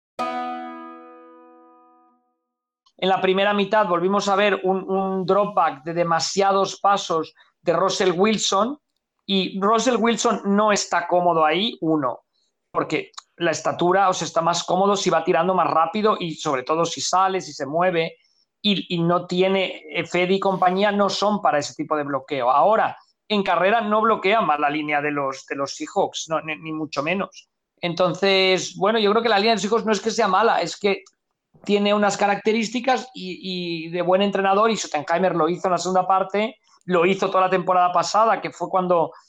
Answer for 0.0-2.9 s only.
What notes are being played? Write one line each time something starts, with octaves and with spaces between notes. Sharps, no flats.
B3 E4